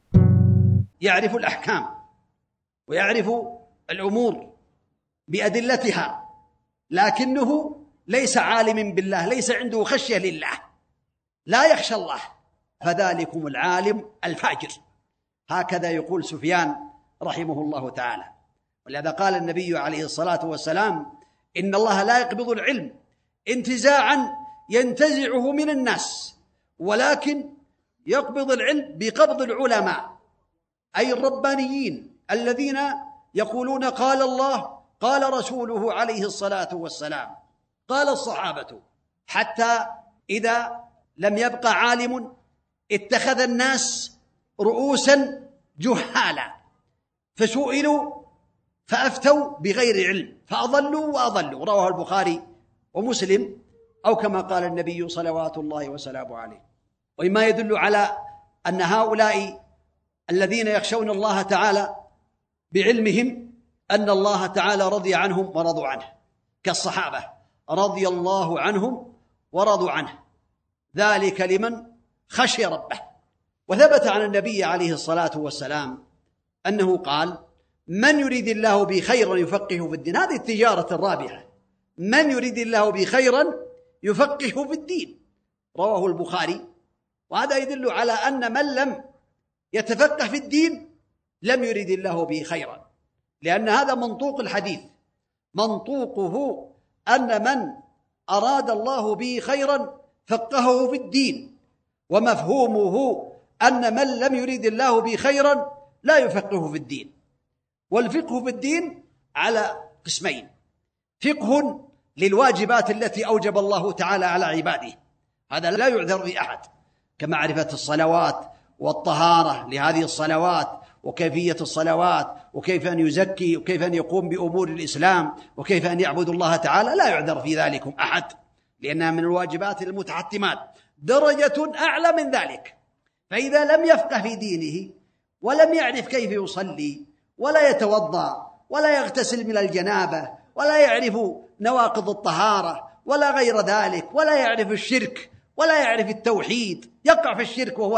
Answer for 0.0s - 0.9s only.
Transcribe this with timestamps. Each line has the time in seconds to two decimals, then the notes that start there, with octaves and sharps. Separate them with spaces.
0.14 G2 B2 E3 F#3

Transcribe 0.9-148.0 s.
يعرف الأحكام ويعرف الأمور بأدلتها لكنه ليس عالم بالله ليس عنده خشية لله. لا يخشى الله. فذلكم العالم الفاجر. هكذا يقول سفيان رحمه الله تعالى. ولهذا قال النبي عليه الصلاة والسلام إن الله لا يقبض العلم. انتزاعا ينتزعه من الناس ولكن يقبض العلم بقبض العلماء أي الربانيين الذين يقولون قال الله قال رسوله عليه الصلاة والسلام. قال الصحابة حتى إذا لم يبق عالم اتخذ الناس رؤوسا جهالا فسئلوا فأفتوا بغير علم فأضلوا وأضلوا. رواه البخاري ومسلم أو كما قال النبي صلوات الله وسلامه عليه. ومما يدل على أن هؤلاء الذين يخشون الله تعالى بعلمهم أن الله تعالى رضي عنهم ورضوا عنه كالصحابة. رضي الله عنهم ورضوا عنه. ذلك لمن خشي ربه. وثبت عن النبي عليه الصلاة والسلام أنه قال من يريد الله به خيرا يفقهه في الدين؟ هذه التجارة الرابحة. من يريد الله به خيرا يفقهه في الدين؟ رواه البخاري. وهذا يدل على أن من لم يتفقه في الدين لم يرد الله به خيرا. لأن هذا منطوق الحديث. منطوقه أن من أراد الله به خيرا فقهه في الدين ومفهومه أن من لم يريد الله به خيرا لا يفقهه في الدين. والفقه في الدين على قسمين. فقه للواجبات التي أوجب الله تعالى على عباده. هذا لا يعذر في أحد كمعرفة الصلوات والطهارة لهذه الصلوات وكيفية الصلوات وكيف أن يزكي وكيف أن يقوم بأمور الإسلام وكيف أن يعبد الله تعالى لا يعذر في ذلكم أحد لأنها من الواجبات المتحتمات. درجة أعلى من ذلك. فإذا لم يفقه في دينه ولم يعرف كيف يصلي ولا يتوضأ ولا يغتسل من الجنابة ولا يعرف نواقض الطهارة ولا غير ذلك ولا يعرف الشرك ولا يعرف التوحيد يقع في الشرك وهو